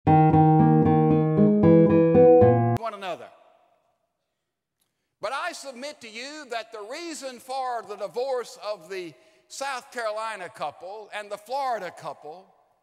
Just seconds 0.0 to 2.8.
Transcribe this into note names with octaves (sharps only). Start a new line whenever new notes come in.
D#3
D#3
A#3
D#3
D#4
G#3
E3
E3
B3
A#2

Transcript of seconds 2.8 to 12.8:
one another. But I submit to you that the reason for the divorce of the South Carolina couple and the Florida couple,